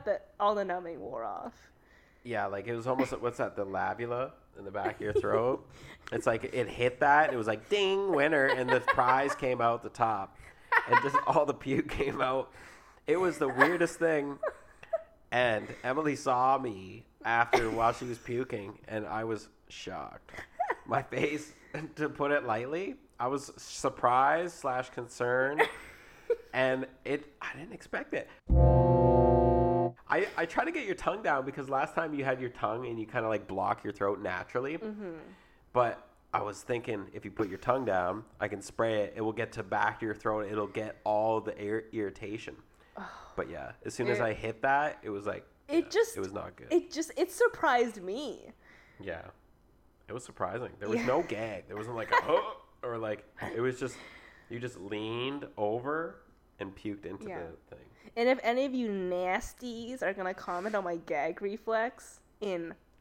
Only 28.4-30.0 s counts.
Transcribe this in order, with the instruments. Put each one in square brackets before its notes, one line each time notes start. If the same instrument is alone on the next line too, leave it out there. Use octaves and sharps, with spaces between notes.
[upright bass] C2 [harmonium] B2 F3